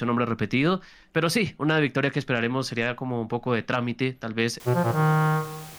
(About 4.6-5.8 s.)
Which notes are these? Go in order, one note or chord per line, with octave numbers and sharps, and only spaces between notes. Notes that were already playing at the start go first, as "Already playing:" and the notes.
B2
F3
A#2
D#3